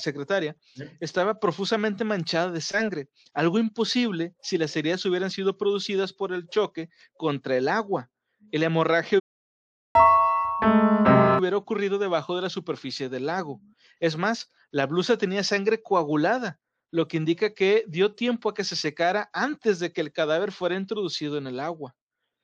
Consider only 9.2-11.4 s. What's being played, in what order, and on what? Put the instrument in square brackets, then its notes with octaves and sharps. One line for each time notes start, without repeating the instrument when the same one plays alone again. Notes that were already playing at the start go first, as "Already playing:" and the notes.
[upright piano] E5 [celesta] A#5 C#6
[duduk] G#3 [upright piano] A3
[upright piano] F#2 C3 D#5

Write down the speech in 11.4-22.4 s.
hubiera ocurrido debajo de la superficie del lago. Es más, la blusa tenía sangre coagulada, lo que indica que dio tiempo a que se secara antes de que el cadáver fuera introducido en el agua.